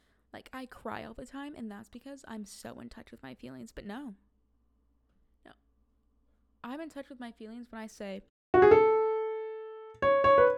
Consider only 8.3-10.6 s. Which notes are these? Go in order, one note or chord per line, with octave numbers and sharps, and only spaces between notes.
F#4
G#4
A4
C#5
C#5
B4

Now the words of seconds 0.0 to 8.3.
Like, I cry all the time, and that's because I'm so in touch with my feelings. But. No. I'm in touch with my feelings when I say,